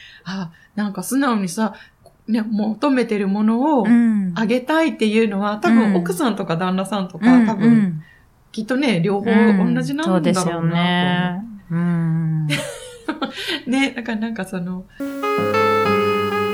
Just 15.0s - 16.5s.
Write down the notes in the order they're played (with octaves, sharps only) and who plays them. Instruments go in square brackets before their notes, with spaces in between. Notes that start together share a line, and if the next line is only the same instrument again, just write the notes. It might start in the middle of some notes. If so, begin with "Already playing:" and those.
Already playing: [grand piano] C#4
[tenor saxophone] G#4
[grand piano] G#2
[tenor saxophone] A4
[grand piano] G2 [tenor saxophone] G#4
[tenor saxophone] G#4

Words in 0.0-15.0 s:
あ、なんか素直にさ、ね、求めてるものをんあげたいっていうのは、多うん分奥さんとか旦那さんとか、うん多分、きっとね、両方同じなんだろうなと思う。そうですよね。うん。ね、だからなんかその、